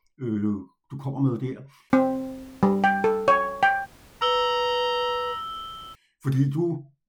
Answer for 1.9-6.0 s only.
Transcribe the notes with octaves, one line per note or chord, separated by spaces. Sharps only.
C4
G3
G5
A4
C#5
G5
B4 A#5 E6 G7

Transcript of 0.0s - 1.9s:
øh, du kommer med der.